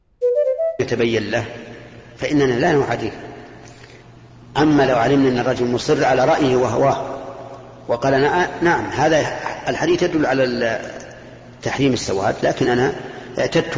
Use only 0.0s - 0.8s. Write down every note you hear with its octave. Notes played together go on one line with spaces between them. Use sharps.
B4
D5
C5
E5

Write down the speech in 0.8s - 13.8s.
يتبين له فإننا لا نعاديه. أما لو علمنا أن الرجل مصر على رأيه وهواه وقال نعم هذا الحديث يدل على تحريم السواد لكن أنا اعتدت